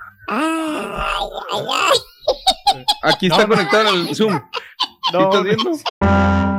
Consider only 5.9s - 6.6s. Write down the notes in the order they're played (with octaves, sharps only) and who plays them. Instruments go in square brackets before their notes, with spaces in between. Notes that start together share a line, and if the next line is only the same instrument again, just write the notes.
[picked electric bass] F2 [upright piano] G3